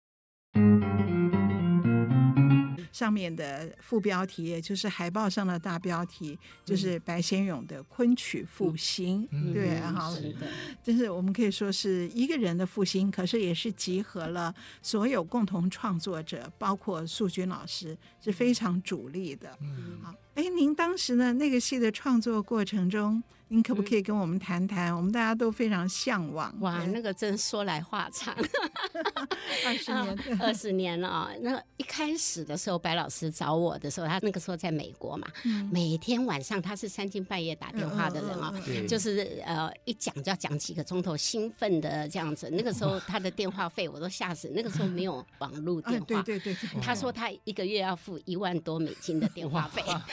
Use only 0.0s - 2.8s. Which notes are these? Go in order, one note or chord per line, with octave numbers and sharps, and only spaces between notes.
G#2 G#3
G2 G3
G3
F3
G2 G3
G3
F3
A#2 A#3
C3 C4
C#3 C#4
C#4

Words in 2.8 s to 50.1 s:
上面的副标题，也就是海报上的大标题，就是白先勇的昆曲复兴。嗯、对，好，是的，就是我们可以说是一个人的复兴，可是也是集合了所有共同创作者，包括素君老师是非常主力的。嗯，好。哎，您当时呢？那个戏的创作过程中，您可不可以跟我们谈谈？嗯、我们大家都非常向往。哇，那个真说来话长，二十年，二十年了啊！那一开始的时候，白老师找我的时候，他那个时候在美国嘛，嗯、每天晚上他是三更半夜打电话的人啊，嗯、就是呃一讲就要讲几个钟头，兴奋的这样子。那个时候他的电话费我都吓死，那个时候没有网络电话，对对对，他说他一个月要付一万多美金的电话费。